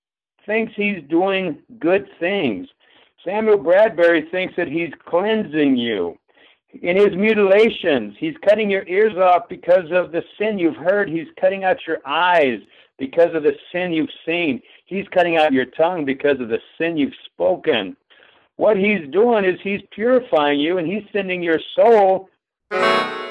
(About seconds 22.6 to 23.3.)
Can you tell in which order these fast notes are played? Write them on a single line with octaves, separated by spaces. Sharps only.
G#3 F#3 B2 D#3 A3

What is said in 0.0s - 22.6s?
thinks he's doing good things. Samuel Bradbury thinks that he's cleansing you. In his mutilations, he's cutting your ears off because of the sin you've heard. He's cutting out your eyes because of the sin you've seen. He's cutting out your tongue because of the sin you've spoken. What he's doing is he's purifying you and he's sending your soul